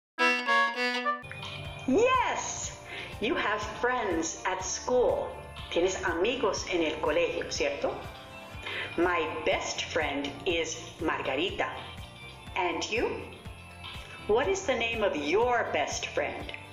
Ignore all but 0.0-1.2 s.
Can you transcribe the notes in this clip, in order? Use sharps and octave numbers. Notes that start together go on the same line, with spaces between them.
B3 E4
A#3 C#5
B3
D5